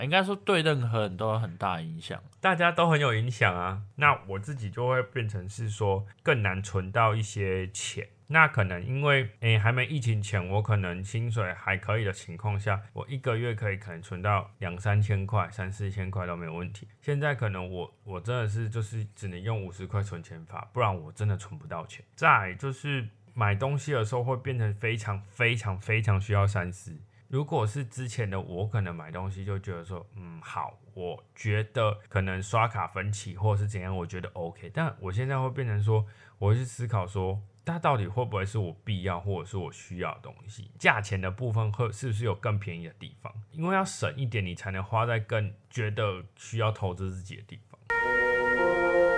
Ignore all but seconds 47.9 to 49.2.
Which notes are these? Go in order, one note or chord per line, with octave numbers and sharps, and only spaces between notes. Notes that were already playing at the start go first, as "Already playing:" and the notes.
Already playing: A#4
B2
B2
B2
F3 A#4
F3
F3